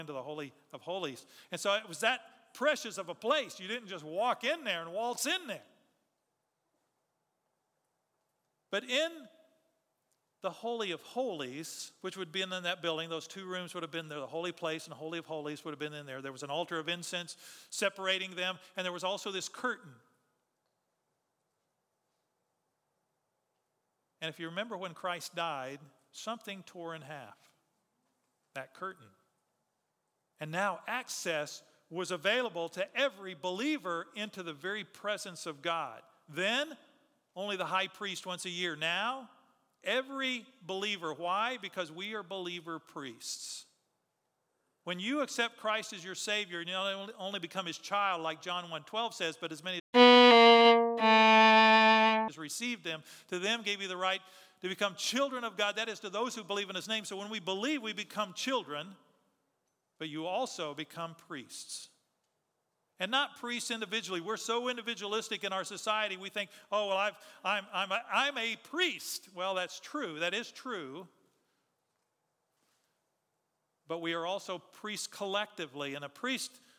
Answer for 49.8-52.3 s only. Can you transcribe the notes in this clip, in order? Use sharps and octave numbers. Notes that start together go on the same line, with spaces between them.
B3
A#3
A3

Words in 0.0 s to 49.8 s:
into the Holy of Holies. And so it was that precious of a place. You didn't just walk in there and waltz in there. But in the Holy of Holies, which would be in that building, those two rooms would have been there. The holy place and the Holy of Holies would have been in there. There was an altar of incense separating them, and there was also this curtain. And if you remember when Christ died, something tore in half that curtain. And now access was available to every believer into the very presence of God. Then, only the high priest once a year. Now, Every believer. Why? Because we are believer priests. When you accept Christ as your Savior, you not only become His child, like John 1.12 says, but as many